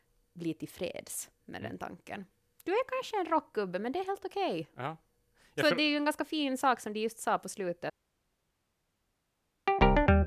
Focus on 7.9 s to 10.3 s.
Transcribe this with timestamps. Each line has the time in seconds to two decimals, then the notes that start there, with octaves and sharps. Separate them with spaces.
9.68 G4
9.81 D1 C2 G4 A#4
9.97 D4
10.08 D#2 G3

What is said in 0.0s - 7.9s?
bli tillfreds med den tanken. Du är kanske en rockgubbe, men det är helt okej. ja. Ja, för- det är ju en ganska fin sak som du just sa på slutet,